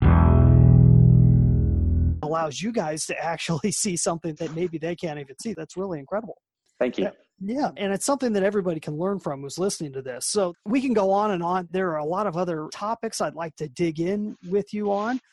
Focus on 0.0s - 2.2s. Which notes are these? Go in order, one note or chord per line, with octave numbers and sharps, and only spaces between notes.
E1 B1 E2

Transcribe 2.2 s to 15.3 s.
allows you guys to actually see something that maybe they can't even see. That's really incredible. Thank you. Yeah, and it's something that everybody can learn from who's listening to this. So we can go on and on. There are a lot of other topics I'd like to dig in with you on,